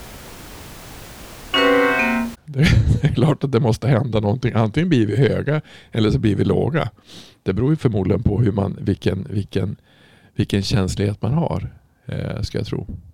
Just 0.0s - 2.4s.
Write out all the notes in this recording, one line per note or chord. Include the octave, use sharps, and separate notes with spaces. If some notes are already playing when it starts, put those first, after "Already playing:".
C3 C#4 F#4 B4 C5
A#3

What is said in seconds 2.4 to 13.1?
Det är klart att det måste hända någonting. Antingen blir vi höga eller så blir vi låga. Det beror ju förmodligen på hur man, vilken, vilken, vilken känslighet man har. Eh, ska jag tro.